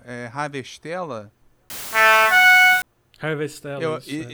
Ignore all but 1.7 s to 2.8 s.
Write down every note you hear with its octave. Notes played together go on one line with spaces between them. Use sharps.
A3
F#5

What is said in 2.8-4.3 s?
Harvestella. Eu, isso, é.